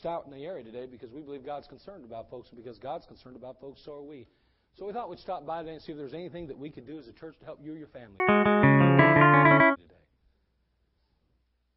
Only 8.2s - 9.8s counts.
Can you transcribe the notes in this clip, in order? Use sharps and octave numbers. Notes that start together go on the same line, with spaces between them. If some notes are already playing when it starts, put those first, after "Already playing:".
Already playing: F#4
G#3
G#3
C#3
F3
D3 E4
D3
F4
C#4
E4
C#4
E4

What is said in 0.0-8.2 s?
out in the area today because we believe God's concerned about folks, and because God's concerned about folks, so are we. So we thought we'd stop by today and see if there's anything that we could do as a church to help you or your family